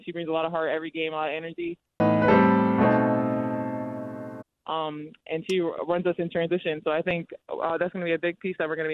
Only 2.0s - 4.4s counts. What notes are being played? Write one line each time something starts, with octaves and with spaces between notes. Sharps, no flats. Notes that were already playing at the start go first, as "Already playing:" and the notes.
Already playing: A2 E3 B3 D#4 B4
B4
A2 G3 C4 A4
B2 A3 C4 D#4